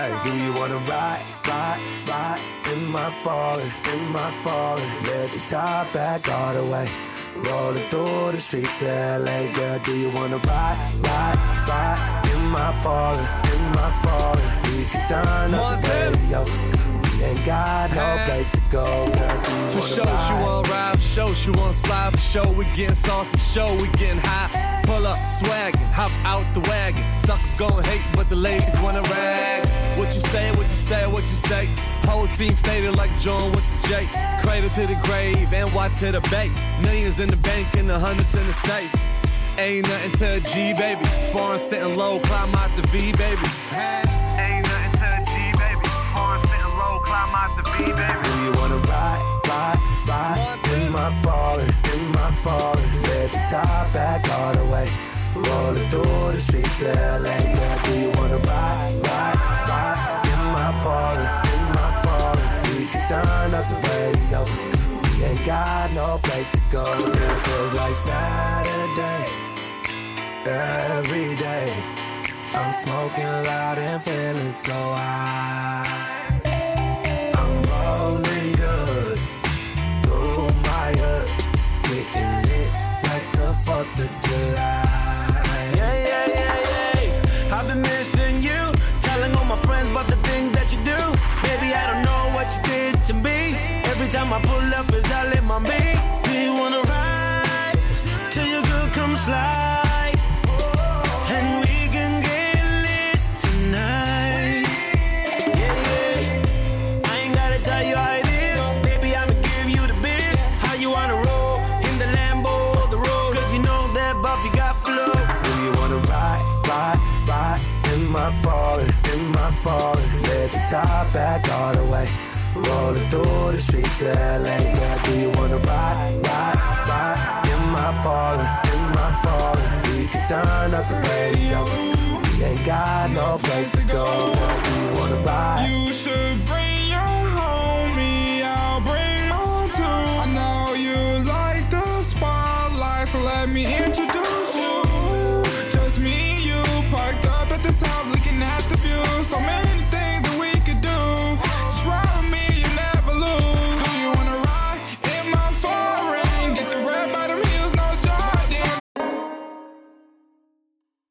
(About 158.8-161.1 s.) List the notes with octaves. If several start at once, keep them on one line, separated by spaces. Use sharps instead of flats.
C#4 D#4